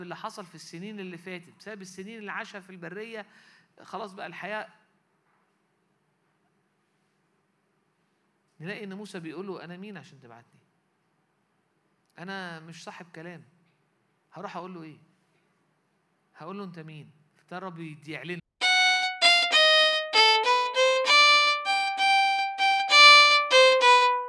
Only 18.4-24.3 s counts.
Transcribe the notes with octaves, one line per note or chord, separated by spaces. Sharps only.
F#5
F5
D#5
A4
B4
C5
D5
G5
G5
G5
D5
C5
B4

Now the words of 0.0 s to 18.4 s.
اللي حصل في السنين اللي فاتت بسبب السنين اللي عاشها في البرية خلاص بقى الحياة نلاقي إن موسى بيقول له أنا مين عشان تبعتني؟ أنا مش صاحب كلام. هروح أقول له إيه؟ هقول له أنت مين؟ فترى بيعلن